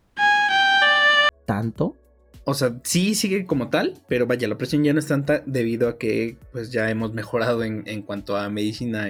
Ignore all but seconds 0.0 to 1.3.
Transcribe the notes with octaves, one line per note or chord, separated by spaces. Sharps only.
G#5
G5
D5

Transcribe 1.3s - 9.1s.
tanto o sea, sí sigue como tal, pero vaya, la presión ya no es tanta debido a que pues ya hemos mejorado en, cuanto a medicina.